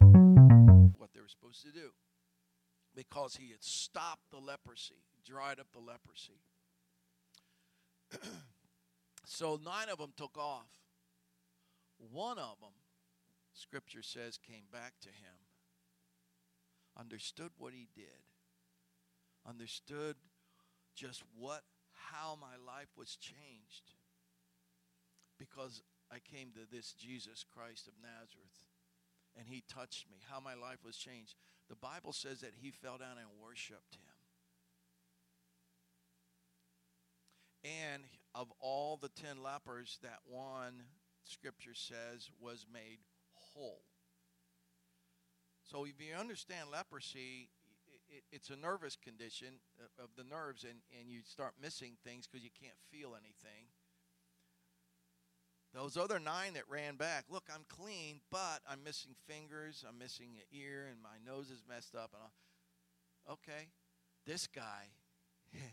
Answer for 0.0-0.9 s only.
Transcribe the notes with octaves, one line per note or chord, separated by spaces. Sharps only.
G2
F#3
C3
A#2
F#2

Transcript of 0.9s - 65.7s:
what they were supposed to do. Because he had stopped the leprosy, dried up the leprosy. so nine of them took off. One of them, scripture says, came back to him, understood what he did, understood just what, how my life was changed because I came to this Jesus Christ of Nazareth and he touched me, how my life was changed. The Bible says that he fell down and worshiped him. And of all the 10 lepers, that one, scripture says, was made whole. So if you understand leprosy, it's a nervous condition of the nerves, and, and you start missing things because you can't feel anything. Those other nine that ran back, look, I'm clean, but I'm missing fingers, I'm missing an ear, and my nose is messed up. And I'll, okay, this guy